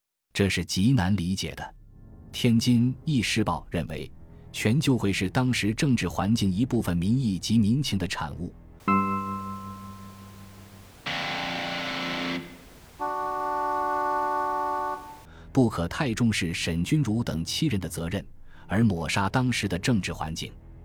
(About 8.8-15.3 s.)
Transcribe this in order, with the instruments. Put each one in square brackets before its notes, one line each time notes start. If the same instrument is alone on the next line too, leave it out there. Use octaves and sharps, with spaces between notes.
[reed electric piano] G2 C6 E6
[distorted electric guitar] F2 D3
[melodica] D4 F#4